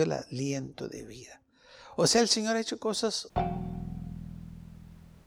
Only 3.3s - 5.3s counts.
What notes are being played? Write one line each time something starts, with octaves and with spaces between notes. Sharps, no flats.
E1 F#3 F#4 F5 G5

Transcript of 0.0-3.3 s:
el aliento de vida. O sea, el Señor ha hecho cosas